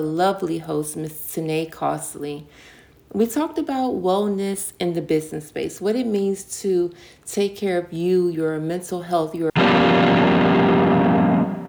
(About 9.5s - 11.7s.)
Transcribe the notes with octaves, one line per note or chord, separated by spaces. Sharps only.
F3 G3 A#3 B3 C#4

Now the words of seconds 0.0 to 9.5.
lovely host, Ms. Tanae Costley. We talked about wellness in the business space, what it means to take care of you, your mental health, your